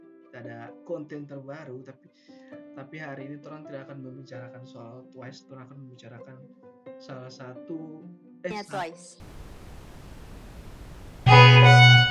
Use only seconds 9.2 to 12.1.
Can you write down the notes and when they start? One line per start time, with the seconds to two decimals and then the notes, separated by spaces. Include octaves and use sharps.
11.26 B2 B3 G#4
11.64 F#5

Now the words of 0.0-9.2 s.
Tidak ada konten terbaru tapi tapi hari ini orang tidak akan membicarakan soal Twice orang akan membicarakan salah satu eh Ya, twice.